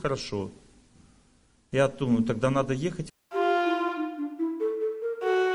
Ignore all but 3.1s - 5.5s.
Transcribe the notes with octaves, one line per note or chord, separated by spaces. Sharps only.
F4 G4
E4
D#4
D4
E4
A4
A4
A#4
F#4 A4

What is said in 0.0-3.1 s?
хорошо. Я думаю, тогда надо ехать